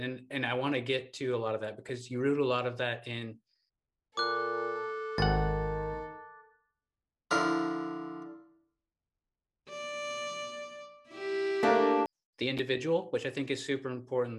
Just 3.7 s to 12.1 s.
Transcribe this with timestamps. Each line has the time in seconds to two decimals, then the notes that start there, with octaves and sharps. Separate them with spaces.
4.17 A#2 A4 D6 F#6
5.18 G#1 D#3 F#5 A6
7.31 D3 F3 E4 A#4
9.70 D5
11.10 E4 G4
11.63 A3 A#3 D4 A#4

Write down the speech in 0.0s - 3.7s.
And and i want to get to a lot of that because you root a lot of that in